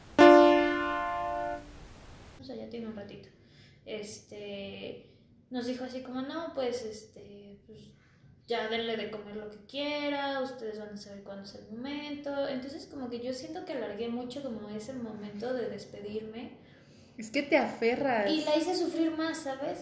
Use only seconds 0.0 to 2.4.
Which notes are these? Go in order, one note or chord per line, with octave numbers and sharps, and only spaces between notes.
D4 F4 D5